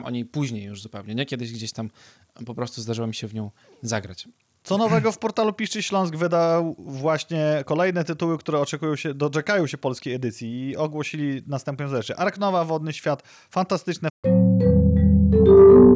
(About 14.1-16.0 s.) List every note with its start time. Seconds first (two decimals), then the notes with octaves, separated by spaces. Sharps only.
14.24 A2 F#3 C4 C5
14.60 E2 D#3 G3 C4 B4
14.97 E2 D#3 G3
15.33 A2 F#3 C4 A4
15.46 G4
15.57 G4
15.69 B2 F#3 B3 A4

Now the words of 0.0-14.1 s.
o niej później już zupełnie, nie? Kiedyś gdzieś tam po prostu zdarzyło mi się w nią zagrać. Co nowego w portalu Piszczy Śląsk wydał właśnie kolejne tytuły, które oczekują się, doczekają się polskiej edycji i ogłosili następujące rzeczy. Ark Nowa, Wodny Świat, fantastyczne